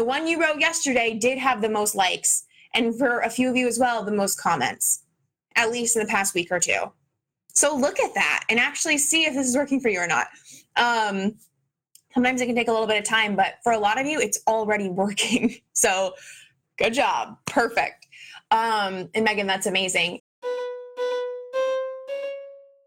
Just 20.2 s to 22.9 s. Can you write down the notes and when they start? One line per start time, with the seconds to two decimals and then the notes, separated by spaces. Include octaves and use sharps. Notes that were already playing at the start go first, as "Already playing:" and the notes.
20.43 B4
20.98 B4
21.54 C5
22.09 C#5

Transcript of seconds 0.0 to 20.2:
the one you wrote yesterday did have the most likes. And for a few of you as well, the most comments, at least in the past week or two. So look at that and actually see if this is working for you or not. Um, sometimes it can take a little bit of time, but for a lot of you, it's already working. So good job. Perfect. Um, and Megan, that's amazing